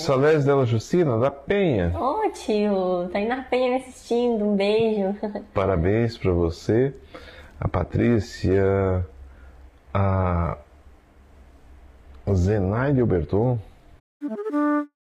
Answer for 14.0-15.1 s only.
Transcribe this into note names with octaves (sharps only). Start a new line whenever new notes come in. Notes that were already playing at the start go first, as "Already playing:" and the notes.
D4
A3
G#4
A4
D4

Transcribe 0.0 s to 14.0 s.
Salés dela Justina, da Penha. Ô tio, tá aí na penha me assistindo, um beijo. Parabéns para você, a Patrícia, a Zenaide Alberton.